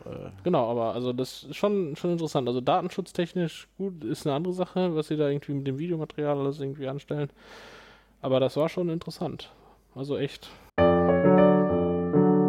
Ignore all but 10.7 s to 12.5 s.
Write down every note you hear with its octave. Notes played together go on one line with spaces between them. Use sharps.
F2 D5
C#5
D3 F#3
D5
F2
D3 F#3